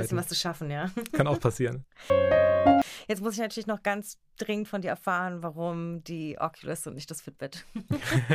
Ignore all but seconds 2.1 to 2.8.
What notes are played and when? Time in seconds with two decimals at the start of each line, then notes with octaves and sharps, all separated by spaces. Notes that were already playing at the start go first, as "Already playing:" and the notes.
Already playing: F#2 C5 C#5
2.31 D#5
2.65 C#4 F5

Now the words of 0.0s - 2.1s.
Ein bisschen was zu schaffen, ja. Kann auch passieren.